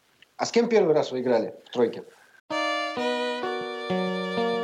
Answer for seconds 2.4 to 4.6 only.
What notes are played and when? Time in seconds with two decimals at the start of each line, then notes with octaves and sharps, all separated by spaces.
2.51 D#4 D5 F5
2.97 B3 B4 D#5
3.43 F#4 A#4 D5
3.90 F#3
4.37 A#3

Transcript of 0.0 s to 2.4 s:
А с кем первый раз вы играли в тройке?